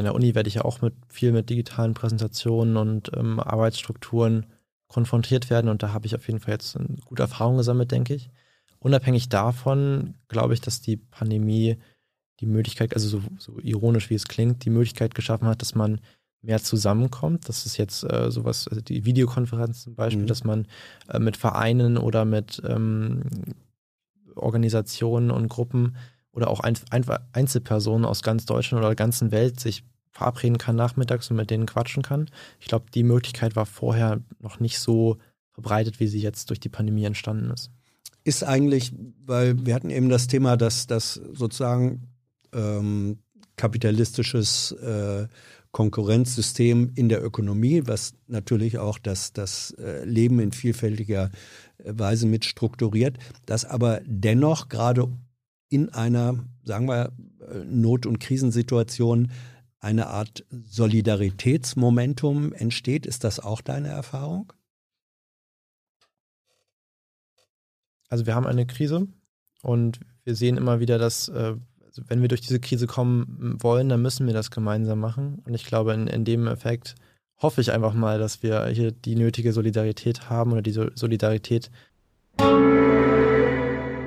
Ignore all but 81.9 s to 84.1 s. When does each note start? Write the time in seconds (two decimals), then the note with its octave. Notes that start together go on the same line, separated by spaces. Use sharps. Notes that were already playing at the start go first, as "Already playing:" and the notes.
82.39 D2 C3 C#4 A4 B4